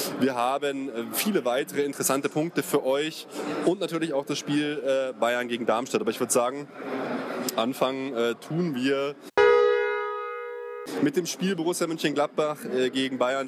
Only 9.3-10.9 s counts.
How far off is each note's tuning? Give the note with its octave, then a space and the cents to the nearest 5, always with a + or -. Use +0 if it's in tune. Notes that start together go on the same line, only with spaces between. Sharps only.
G#4 +0 B4 -45